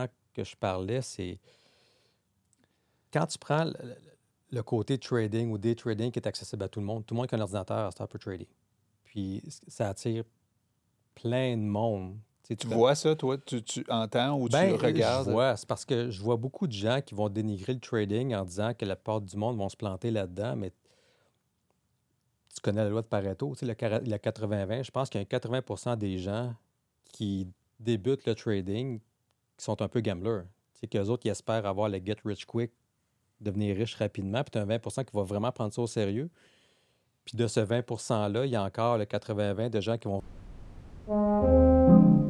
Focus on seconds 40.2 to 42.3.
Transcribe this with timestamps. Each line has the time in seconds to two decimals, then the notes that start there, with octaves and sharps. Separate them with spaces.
41.09 G#3
41.42 D#2 C4
41.87 D3 F3 G#3